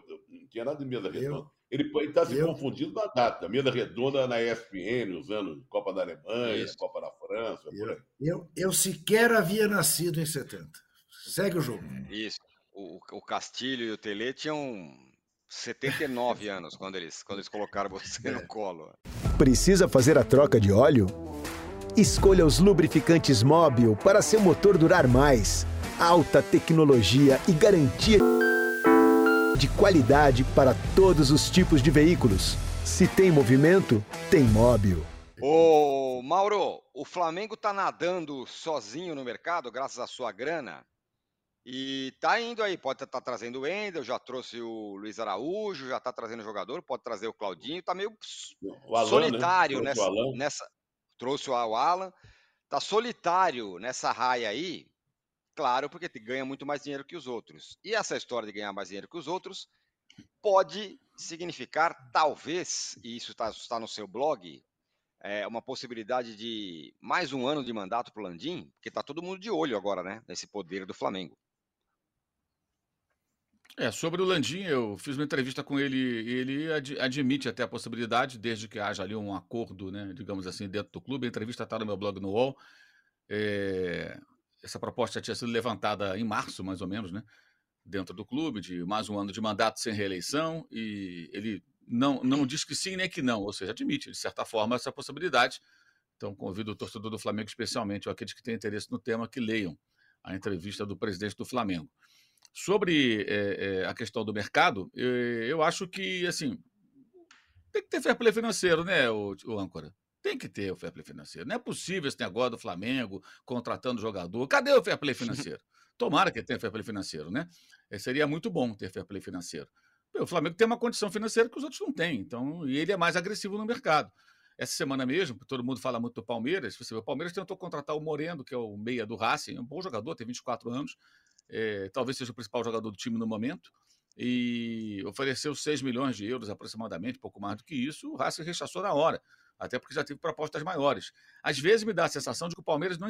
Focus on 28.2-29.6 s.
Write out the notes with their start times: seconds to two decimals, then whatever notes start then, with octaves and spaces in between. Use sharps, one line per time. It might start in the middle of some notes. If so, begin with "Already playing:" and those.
Already playing: B3 F4 A4
28.41 G6
28.85 C4 E4 A4
29.26 F6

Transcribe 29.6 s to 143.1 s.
de qualidade para todos os tipos de veículos. Se tem movimento, tem móvel. Ô, Mauro, o Flamengo tá nadando sozinho no mercado, graças à sua grana. E tá indo aí, pode estar tá, tá trazendo o Endel, já trouxe o Luiz Araújo, já tá trazendo jogador, pode trazer o Claudinho, tá meio Alan, solitário né? nessa, nessa. Trouxe o Alan. Tá solitário nessa raia aí, claro, porque ganha muito mais dinheiro que os outros. E essa história de ganhar mais dinheiro que os outros pode significar, talvez, e isso está tá no seu blog, é, uma possibilidade de mais um ano de mandato para o Landim, porque está todo mundo de olho agora, né, nesse poder do Flamengo. É, sobre o Landim, eu fiz uma entrevista com ele e ele ad, admite até a possibilidade, desde que haja ali um acordo, né, digamos assim, dentro do clube. A entrevista está no meu blog no UOL. É, essa proposta tinha sido levantada em março, mais ou menos, né? dentro do clube, de mais um ano de mandato sem reeleição, e ele não, não diz que sim nem que não, ou seja, admite, de certa forma, essa possibilidade. Então, convido o torcedor do Flamengo, especialmente, ou aqueles que têm interesse no tema, que leiam a entrevista do presidente do Flamengo. Sobre é, é, a questão do mercado, eu, eu, acho que, assim, tem que ter fair play financeiro, né, o, o âncora? Tem que ter o fair play financeiro. Não é possível esse negócio do Flamengo contratando jogador. Cadê o fair play financeiro? Tomara que tenha fair play financeiro, né? É, seria muito bom ter fair play financeiro. O Flamengo tem uma condição financeira que os outros não têm, então, e ele é mais agressivo no mercado. Essa semana mesmo, todo mundo fala muito do Palmeiras. Você vê, o Palmeiras tentou contratar o Moreno, que é o meia do Racing, um bom jogador, tem 24 anos, é, talvez seja o principal jogador do time no momento, e ofereceu 6 milhões de euros aproximadamente, pouco mais do que isso. O Racing rechaçou na hora até porque já teve propostas maiores. Às vezes me dá a sensação de que o Palmeiras não